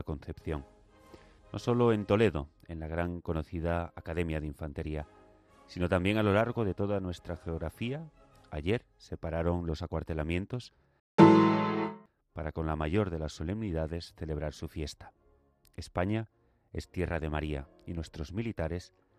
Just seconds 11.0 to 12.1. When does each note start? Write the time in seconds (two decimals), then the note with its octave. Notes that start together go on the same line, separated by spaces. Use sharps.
11.18 A2 E3 F#3 G#3 A4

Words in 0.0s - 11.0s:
Concepción. No solo en Toledo, en la gran conocida Academia de Infantería, sino también a lo largo de toda nuestra geografía. Ayer se pararon los acuartelamientos